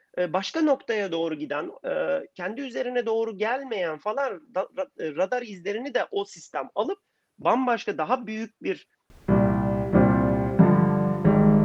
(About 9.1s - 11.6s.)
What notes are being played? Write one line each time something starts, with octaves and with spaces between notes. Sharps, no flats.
C2 A#2 G3
C2 A#2 G3 C4 F4
G2 D3 F3
G#1 G#2 G3